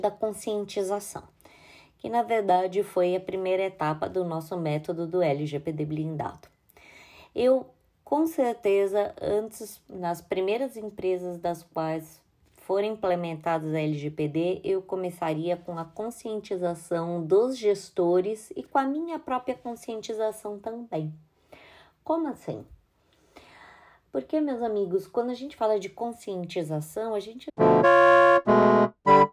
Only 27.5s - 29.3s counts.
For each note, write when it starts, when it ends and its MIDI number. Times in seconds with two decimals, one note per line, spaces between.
27.59 27.81 47
27.59 27.81 50
27.59 27.81 53
27.59 27.81 57
27.83 28.37 65
27.83 28.37 73
28.47 28.84 47
28.47 28.84 56
28.47 28.84 57
29.07 29.22 50
29.07 29.22 55
29.07 29.22 83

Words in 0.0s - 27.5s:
da conscientização, que na verdade foi a primeira etapa do nosso método do LGPD blindado. Eu, com certeza, antes, nas primeiras empresas das quais forem implementadas a LGPD, eu começaria com a conscientização dos gestores e com a minha própria conscientização também. Como assim? Porque, meus amigos, quando a gente fala de conscientização, a gente